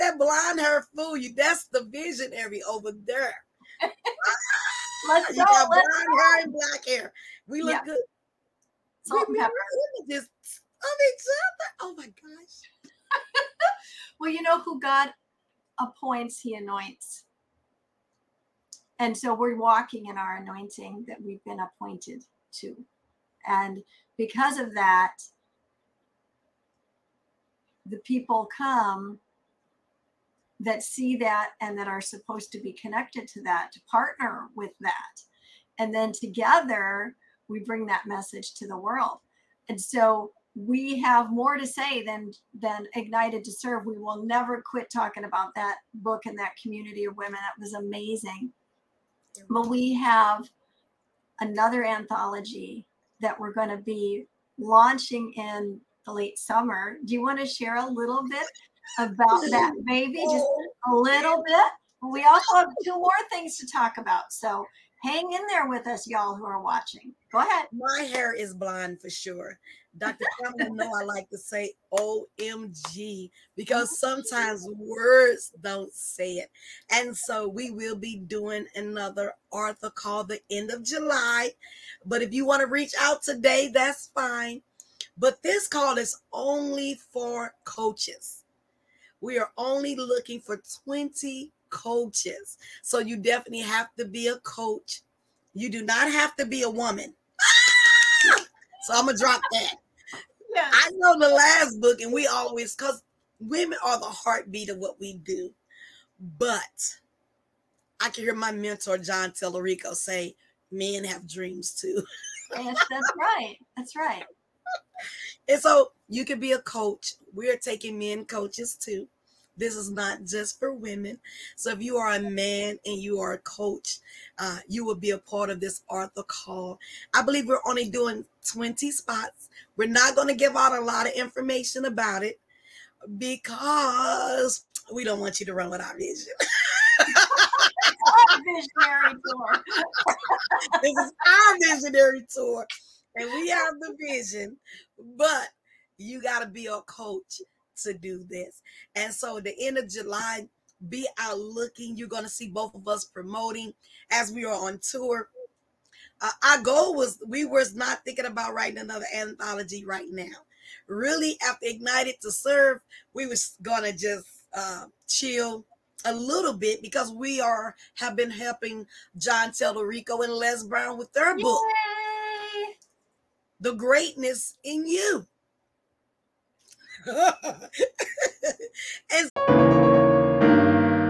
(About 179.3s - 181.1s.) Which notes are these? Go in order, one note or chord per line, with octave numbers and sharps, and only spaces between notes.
C#5
D#2 C#3 E3 A#3 B4
C#5
C#5
C#5
C#5
G2 D#3 A#3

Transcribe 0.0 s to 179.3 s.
that blind hair fool you. That's the visionary over there. Let's go. You got brown hair and black hair. We look yeah. good. Salt we mirror images of each other. Oh my gosh. well, you know who God appoints, He anoints. And so we're walking in our anointing that we've been appointed to. And because of that, the people come that see that and that are supposed to be connected to that to partner with that and then together we bring that message to the world and so we have more to say than than ignited to serve we will never quit talking about that book and that community of women that was amazing but we have another anthology that we're going to be launching in the late summer. Do you want to share a little bit about that baby? Just a little bit. We also have two more things to talk about. So hang in there with us, y'all who are watching. Go ahead. My hair is blonde for sure. Dr. Pamela know I like to say OMG because sometimes words don't say it. And so we will be doing another Arthur call the end of July. But if you want to reach out today, that's fine. But this call is only for coaches. We are only looking for 20 coaches. So you definitely have to be a coach. You do not have to be a woman. Ah! So I'm gonna drop that. Yeah. I know the last book, and we always because women are the heartbeat of what we do. But I can hear my mentor John Tallarico say, "Men have dreams too." Yes, that's right. That's right. And so you can be a coach. We're taking men coaches too. This is not just for women. So if you are a man and you are a coach, uh, you will be a part of this Arthur call. I believe we're only doing 20 spots. We're not going to give out a lot of information about it because we don't want you to run with our vision. Our visionary tour. this is our visionary tour, and we have the vision, but you got to be a coach to do this. And so, the end of July, be out looking. You're going to see both of us promoting as we are on tour. Uh, our goal was we was not thinking about writing another anthology right now. Really, after Ignited to Serve, we was gonna just uh, chill a little bit because we are have been helping John Tallarico and Les Brown with their book, The Greatness in You. and